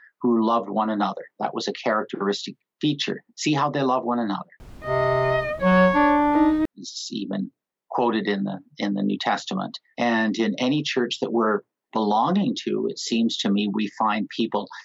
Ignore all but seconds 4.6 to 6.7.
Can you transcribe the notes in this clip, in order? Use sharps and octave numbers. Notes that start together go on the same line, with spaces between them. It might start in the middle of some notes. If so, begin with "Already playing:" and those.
C3 D#5
F#3 C#5
D4
D#4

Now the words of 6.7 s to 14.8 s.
Is even quoted in the in the New Testament. And in any church that we're belonging to, it seems to me we find people